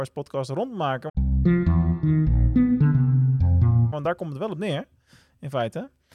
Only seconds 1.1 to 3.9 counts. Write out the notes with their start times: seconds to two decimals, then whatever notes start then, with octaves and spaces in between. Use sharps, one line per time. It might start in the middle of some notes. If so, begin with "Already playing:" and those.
1.17 C2
1.45 F3
1.66 E2
2.03 D#3
2.27 A#1
2.56 B3
2.80 D3
2.94 C3
3.40 F2
3.61 A#2